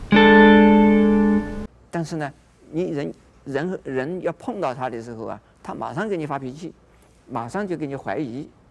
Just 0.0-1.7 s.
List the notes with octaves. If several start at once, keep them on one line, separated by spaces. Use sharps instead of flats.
G#3 D4 A4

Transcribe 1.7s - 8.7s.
但是呢，你人人人要碰到他的时候啊，他马上给你发脾气，马上就给你怀疑，